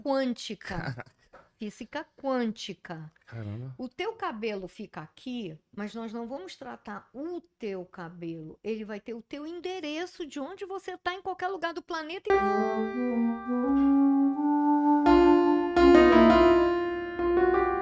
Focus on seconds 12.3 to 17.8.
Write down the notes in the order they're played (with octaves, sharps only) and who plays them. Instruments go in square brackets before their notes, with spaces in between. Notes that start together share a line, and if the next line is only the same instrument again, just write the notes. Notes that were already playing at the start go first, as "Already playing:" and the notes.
Already playing: [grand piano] G4
[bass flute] G#3
A3
B3
A#3
B3
C#4
D4
[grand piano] F4
[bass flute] C#4 [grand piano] F4
[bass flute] B3 [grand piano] D#4
[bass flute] A#3 [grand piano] E4
[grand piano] F4
F4
F#4
G4